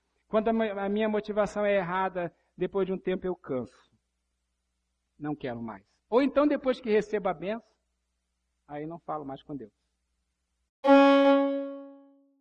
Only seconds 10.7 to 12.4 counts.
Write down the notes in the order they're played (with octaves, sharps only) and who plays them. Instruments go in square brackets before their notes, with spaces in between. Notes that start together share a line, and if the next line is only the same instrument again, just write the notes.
[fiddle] C#4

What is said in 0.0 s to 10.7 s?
Quando a minha motivação é errada, depois de um tempo eu canso. Não quero mais. Ou então depois que recebo a benção, aí não falo mais com Deus.